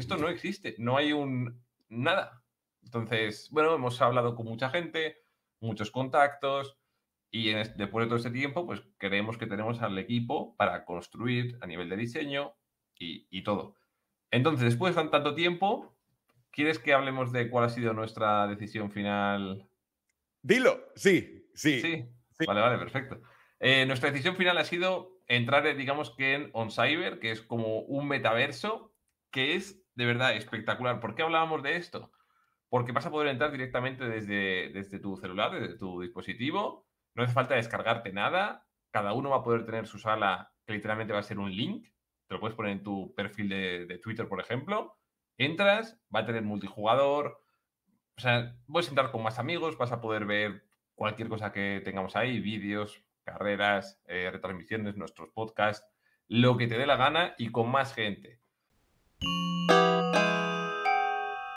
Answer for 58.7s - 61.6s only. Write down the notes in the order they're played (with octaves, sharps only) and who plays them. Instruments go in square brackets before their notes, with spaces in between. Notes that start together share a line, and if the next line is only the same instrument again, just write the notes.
[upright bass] F3 C#4 [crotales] C#6 F7 F#7
[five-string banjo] E4 G4 [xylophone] B4 F#5 G#6 [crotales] D#6
[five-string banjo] G#3 E4 [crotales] E6 G6 D#7
[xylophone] F#5 G5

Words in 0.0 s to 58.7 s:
Esto no existe, no hay un nada. Entonces, bueno, hemos hablado con mucha gente, muchos contactos y después de todo este tiempo, pues creemos que tenemos al equipo para construir a nivel de diseño y, todo. Entonces, después de tanto tiempo, ¿quieres que hablemos de cuál ha sido nuestra decisión final? Dilo, sí, sí. Sí, vale, vale, perfecto. Eh, nuestra decisión final ha sido entrar, eh, digamos que en OnCyber, que es como un metaverso que es de verdad espectacular. ¿Por qué hablábamos de esto? Porque vas a poder entrar directamente desde, desde tu celular, desde tu dispositivo. No hace falta descargarte nada. Cada uno va a poder tener su sala, que literalmente va a ser un link te lo puedes poner en tu perfil de, Twitter, por ejemplo. Entras, va a tener multijugador. O sea, puedes entrar con más amigos, vas a poder ver cualquier cosa que tengamos ahí, vídeos, carreras, eh, retransmisiones, nuestros podcasts, lo que te dé la gana y con más gente.